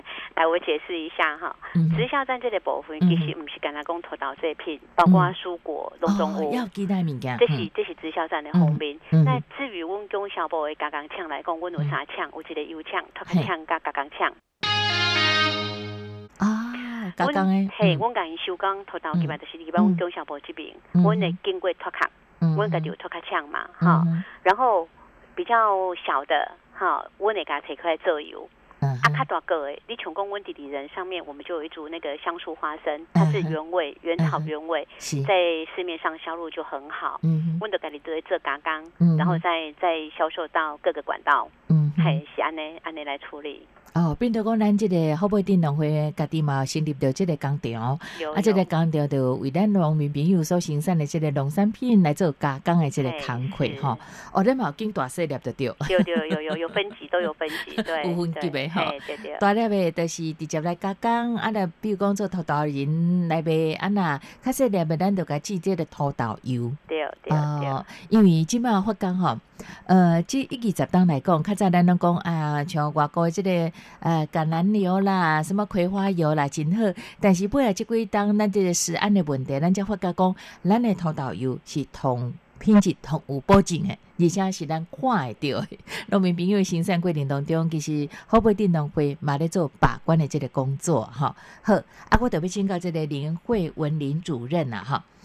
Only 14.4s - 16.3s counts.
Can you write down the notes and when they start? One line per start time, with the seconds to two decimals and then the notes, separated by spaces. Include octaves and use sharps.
14.63 G#2 G#4
14.90 F4
15.16 D#4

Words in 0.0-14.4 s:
来我解释一下哈，嗯。直销站这个部分嗯。其实不是干那讲头到这片，包括蔬果、农种物。哦要其他物件，这是这是直销站的后面。那至于阮中小部的加工厂来讲，阮有三厂，有一个油厂、脱壳厂、加加工厂。